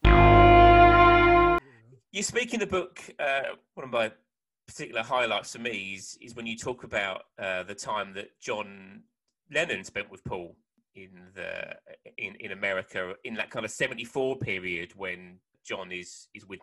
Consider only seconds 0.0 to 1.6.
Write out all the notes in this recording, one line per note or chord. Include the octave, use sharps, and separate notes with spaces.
G#1 D#3 F4